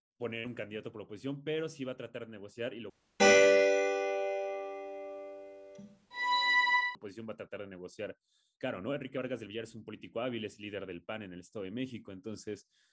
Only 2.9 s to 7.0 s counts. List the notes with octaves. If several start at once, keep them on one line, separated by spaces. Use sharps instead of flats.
D4 G4 B4
B5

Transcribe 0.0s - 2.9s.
poner un candidato por la oposición, pero sí va a tratar de negociar y la